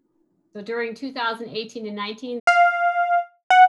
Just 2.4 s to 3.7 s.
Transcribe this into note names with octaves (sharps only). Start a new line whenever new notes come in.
F5
F#5